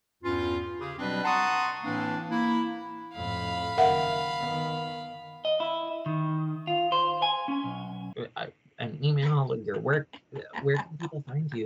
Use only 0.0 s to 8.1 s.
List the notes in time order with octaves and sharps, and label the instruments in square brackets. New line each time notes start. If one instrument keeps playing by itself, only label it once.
[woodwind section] E2 G2 C#4 F4
C#3 G4 G#4
B2 F#3 G3 C4 D4 B4
F#5 A5 A#5 C6 C#6 D#6
A2 E3 A#3 C4 D4
A#3 E4
[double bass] F2 A2 [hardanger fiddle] F5 B5
[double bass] F#1 D#3 [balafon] A#4 E5 F#5
[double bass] D#3 B3
[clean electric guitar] D#5
E4
D#3
F4
C5
G#5
C#4
B1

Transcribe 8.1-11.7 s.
uh, an email, your work? Where can people find you?